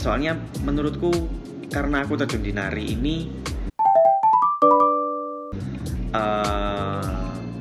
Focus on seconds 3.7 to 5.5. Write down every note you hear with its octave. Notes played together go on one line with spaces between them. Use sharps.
A5
G5
E5
G5
A5
B5
D6
D4 B4 D5 D6
B5
D6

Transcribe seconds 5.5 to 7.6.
eh